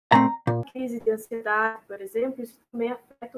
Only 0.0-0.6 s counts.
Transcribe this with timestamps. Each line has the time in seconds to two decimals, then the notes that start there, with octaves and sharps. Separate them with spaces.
0.12 A#2 A3 C4 A#5
0.47 A#2